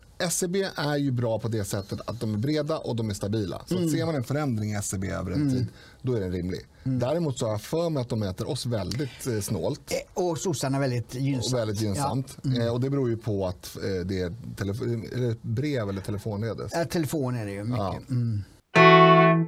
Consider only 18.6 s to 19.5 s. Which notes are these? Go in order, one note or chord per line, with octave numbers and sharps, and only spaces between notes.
E3 A3 F#4